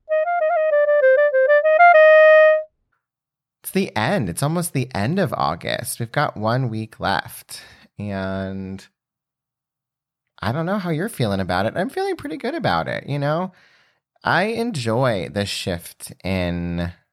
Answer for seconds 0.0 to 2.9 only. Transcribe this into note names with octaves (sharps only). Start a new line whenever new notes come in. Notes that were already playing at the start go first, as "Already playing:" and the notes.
D#5
F5
D#5
F5
D#5
D5
D5
C5
D5
C5
D5
D#5
F5
D#5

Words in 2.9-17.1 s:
It's the end. It's almost the end of August. We've got one week left. And I don't know how you're feeling about it. I'm feeling pretty good about it, you know? I enjoy the shift in